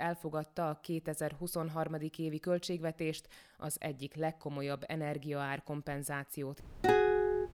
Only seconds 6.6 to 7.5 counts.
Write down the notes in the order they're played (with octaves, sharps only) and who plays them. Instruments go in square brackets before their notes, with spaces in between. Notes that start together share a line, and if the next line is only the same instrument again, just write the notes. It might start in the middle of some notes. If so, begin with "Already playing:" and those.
[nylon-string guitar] F#4 G#4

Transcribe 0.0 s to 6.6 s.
elfogadta a 2023. évi költségvetést, az egyik legkomolyabb energiaár kompenzációt